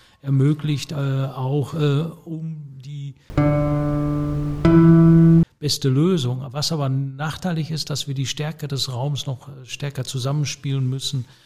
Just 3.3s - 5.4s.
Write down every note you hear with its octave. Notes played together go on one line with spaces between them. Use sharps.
D3
E3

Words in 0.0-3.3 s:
ermöglicht auch um die